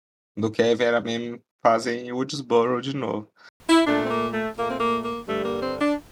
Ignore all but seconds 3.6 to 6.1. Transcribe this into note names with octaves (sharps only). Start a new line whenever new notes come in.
E4
A#2 A3 D4
C4
A#3
A3
A#2 A3 A#3
C4
A#3
A#3
G2 D3 G3 A3
A#3
C4
D4